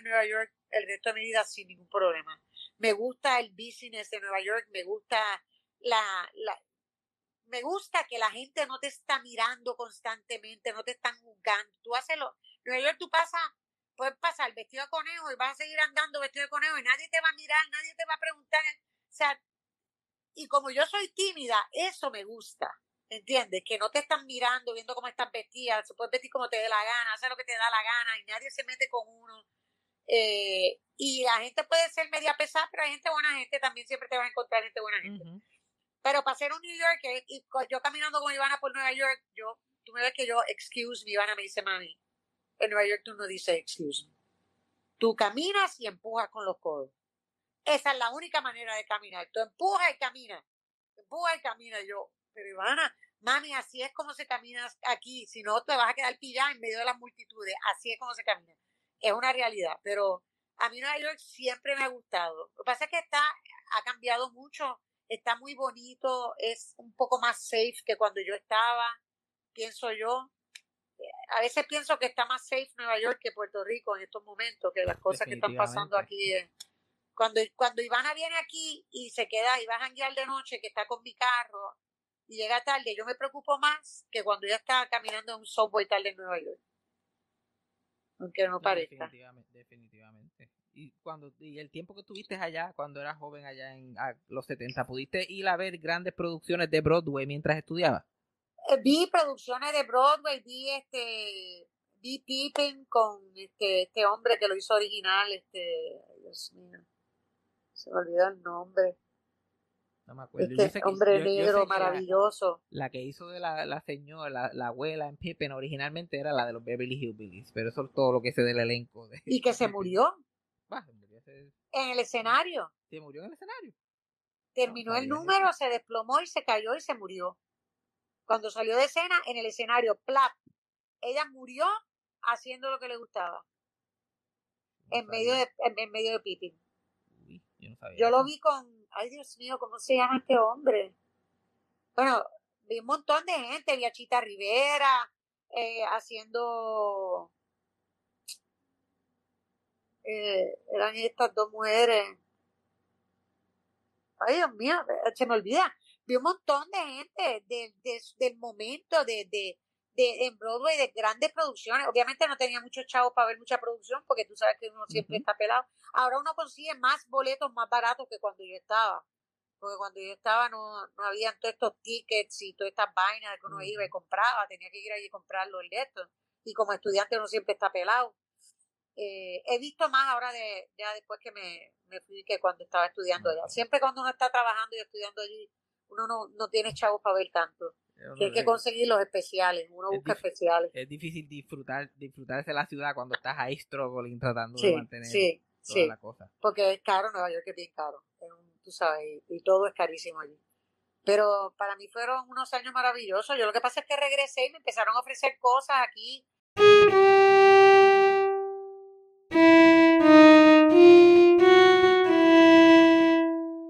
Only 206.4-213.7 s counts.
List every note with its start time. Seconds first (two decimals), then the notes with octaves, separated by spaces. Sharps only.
206.58 G#4
206.93 G4
209.34 E4
210.03 D#4
210.72 F4
211.41 F#4
212.10 E4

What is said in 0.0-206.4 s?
Nueva York el resto de mi vida sin ningún problema. Me gusta el business de Nueva York, me gusta la, la me gusta que la gente no te está mirando constantemente, no te están juzgando. Tú haces lo, Nueva York tú pasas, puedes pasar vestido de conejo y vas a seguir andando vestido de conejo y nadie te va a mirar, nadie te va a preguntar. O sea, y como yo soy tímida, eso me gusta. ¿Entiendes? Que no te están mirando, viendo cómo estás vestida, se puedes vestir como te dé la gana, hacer lo que te da la gana y nadie se mete con uno. Eh, y la gente puede ser media pesada, pero hay gente buena gente, también siempre te vas a encontrar gente buena gente. Ujú. Pero para ser un New Yorker, y yo caminando con Ivana por Nueva York, yo, tú me ves que yo, excuse me, Ivana me dice, mami, en Nueva York tú no dices excuse me. Tú caminas y empujas con los codos. Esa es la única manera de caminar. Tú empujas y caminas. Empujas y caminas. Yo, pero Ivana, mami, así es como se camina aquí. Si no, te vas a quedar pillada en medio de las multitudes. Así es como se camina. Es una realidad. Pero a mí Nueva York siempre me ha gustado. Lo que pasa es que está, ha cambiado mucho. Está muy bonito. Es un poco más safe que cuando yo estaba. Pienso yo. A veces pienso que está más safe Nueva York que Puerto Rico en estos momentos, que las cosas que están pasando aquí. cuando, cuando Ivana viene aquí y se queda y va a janguear de noche, que está con mi carro y llega tarde, yo me preocupo más que cuando ella está caminando en un subway tarde en Nueva York. Aunque no No, parezca. Definitivamente, definitivamente. Y cuando y el tiempo que tuviste allá, cuando eras joven allá en los 70, ¿pudiste ir a ver grandes producciones de Broadway mientras estudiabas? Eh, vi producciones de Broadway, vi este, vi Pippin con este, este hombre que lo hizo original, este, ay, Dios mío, se me olvidó el nombre, No me acuerdo. Este que- hombre yo- yo sé negro la- maravilloso. La, que hizo de la, la señora, la, la abuela en Pippen originalmente era la de los Beverly Hillbillies, pero eso es todo lo que sé del elenco. De, Y que se murió Ah, se murió, en el escenario. se murió en el escenario. terminó No el número, se desplomó y se cayó y se murió. Cuando salió de escena en el escenario, plap, ella murió haciendo lo que le gustaba, No en medio de, en, en medio de Pippin. Uy, yo no sabía Yo lo vi con, ay Dios mío, ¿cómo se llama este hombre? Bueno, vi un montón de gente, vi a Chita Rivera, eh, haciendo, eh, eran estas dos mujeres. Ay, Dios mío, se me olvida. Vi un montón de gente de, de- del momento de, de, de en Broadway de grandes producciones. Obviamente no tenía muchos chavos para ver mucha producción porque tú sabes que uno siempre está pelado. Ahora uno consigue más boletos más baratos que cuando yo estaba. Porque cuando yo estaba no, no habían todos estos tickets y todas estas vainas que uno iba y compraba. Tenía que ir allí y comprarlo el de esto. Y como estudiante uno siempre está pelado. Eh, he visto más ahora de ya después que me, me fui que cuando estaba estudiando allá. Siempre cuando uno está trabajando y estudiando allí, uno no, no tiene chavos para ver tanto. Yo no Que conseguir los especiales. Uno Es busca especiales. Es difícil disfrutar disfrutarse la ciudad cuando estás ahí struggling tratando de Sí, mantener sí, toda sí. la cosa. Porque es caro, Nueva York es bien caro. Es un- tú sabes, y, y todo es carísimo allí. Pero para mí fueron unos años maravillosos. Yo lo que pasa es que regresé y me empezaron a ofrecer cosas aquí.